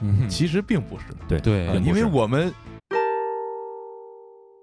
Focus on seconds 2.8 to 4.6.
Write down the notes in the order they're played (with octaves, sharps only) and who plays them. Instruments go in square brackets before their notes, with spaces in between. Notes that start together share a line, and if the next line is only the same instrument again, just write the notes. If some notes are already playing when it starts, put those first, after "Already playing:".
[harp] G4 A#4 A5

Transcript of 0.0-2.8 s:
嗯，其实并不是，对。对啊因为我们